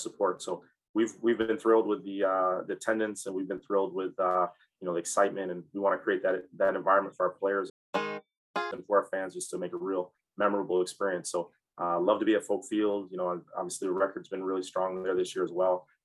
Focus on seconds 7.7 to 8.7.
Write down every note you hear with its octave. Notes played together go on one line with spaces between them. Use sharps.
D#3 G#3 D#4
F4 G#4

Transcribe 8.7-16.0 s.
and for our fans just to make a real memorable experience. So uh, love to be at Folk Field. You know, obviously the record's been really strong there this year as well.